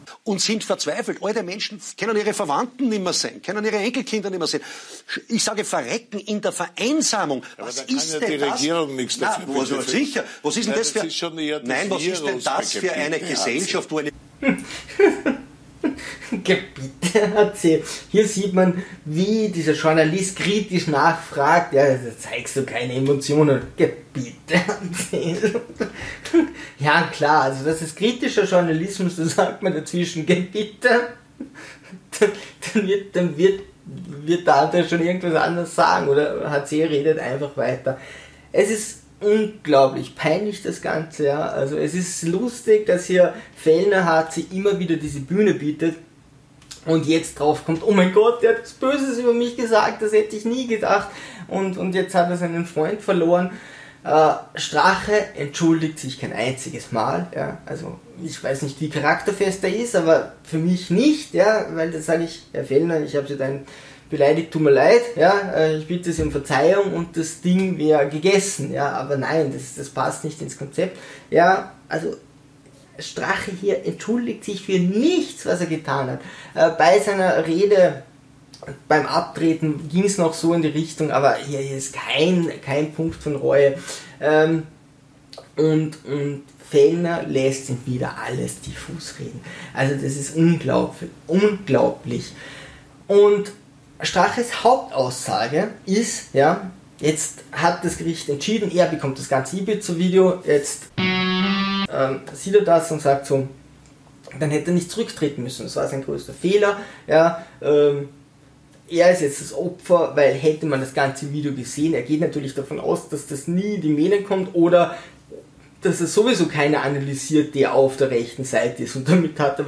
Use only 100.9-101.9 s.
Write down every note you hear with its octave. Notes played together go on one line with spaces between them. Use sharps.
F#3
G3